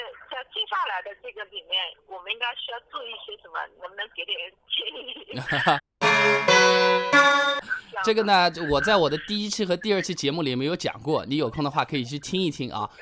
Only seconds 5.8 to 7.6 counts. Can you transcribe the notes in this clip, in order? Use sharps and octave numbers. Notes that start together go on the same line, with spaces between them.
C#3 G#3
F#3 B4
C#4